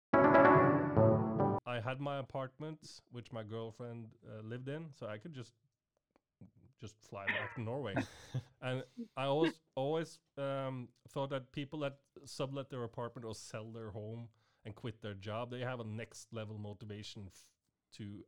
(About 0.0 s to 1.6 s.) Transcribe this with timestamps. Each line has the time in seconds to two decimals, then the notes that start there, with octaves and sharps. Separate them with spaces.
0.13 B2 F#3 A3 C#4 E4
0.24 D4
0.34 C#4 E4
0.45 D4 F#4
0.55 F#2 C#3 E3 G3
0.97 A2 F#3 B3
1.39 D3 G3 B3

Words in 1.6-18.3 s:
I had my apartment, which my girlfriend uh, lived in, so I could just just fly back to Norway. and I always always um, thought that people that sublet their apartment or sell their home and quit their job, they have a next level motivation f- to